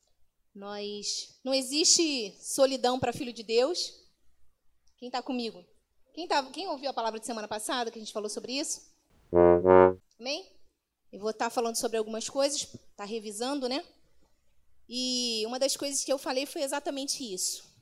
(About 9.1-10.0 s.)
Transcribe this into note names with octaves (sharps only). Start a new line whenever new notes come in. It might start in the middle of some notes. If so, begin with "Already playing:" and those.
F2
F#2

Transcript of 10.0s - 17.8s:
Amém? Eu vou estar tá falando sobre algumas coisas, tá revisando, né? E uma das coisas que eu falei foi exatamente isso.